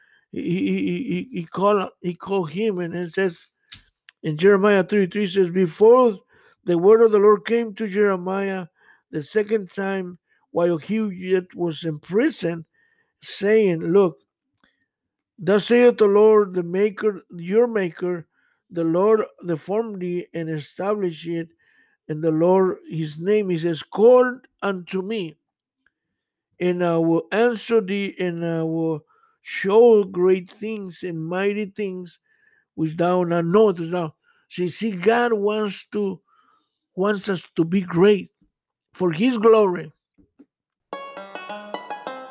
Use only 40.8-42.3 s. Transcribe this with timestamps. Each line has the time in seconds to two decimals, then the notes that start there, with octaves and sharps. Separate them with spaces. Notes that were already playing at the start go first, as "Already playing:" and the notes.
40.93 C#5
41.17 G3
41.35 F#4
41.49 G#3
41.74 B5
41.90 G#5
42.07 C4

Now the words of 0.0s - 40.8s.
he he, he, he called he called him and it says in Jeremiah 33 says, Before the word of the Lord came to Jeremiah the second time while he yet was in prison, saying, Look, thus saith the Lord, the Maker, your Maker, the Lord that formed thee and established it, and the Lord, his name, he says, Called unto me, and I will answer thee, and I will show great things and mighty things which thou not knowest. Now, see, see, God wants to wants us to be great for His glory.